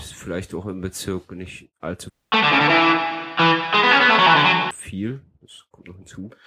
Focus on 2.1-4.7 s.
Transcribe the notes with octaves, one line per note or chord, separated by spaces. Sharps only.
A3
D3
C#3
D3
E3
E3
G#3
B3
C#4
B3
A3
F#3
E3
D3
F#3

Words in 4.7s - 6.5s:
viel. Das kommt noch hinzu.